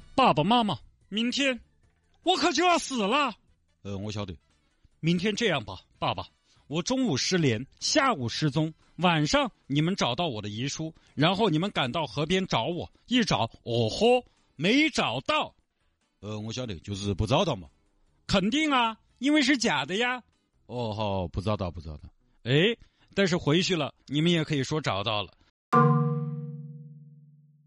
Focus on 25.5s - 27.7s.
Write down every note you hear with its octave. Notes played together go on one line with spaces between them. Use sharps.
D3 E3 A#3 C6 D6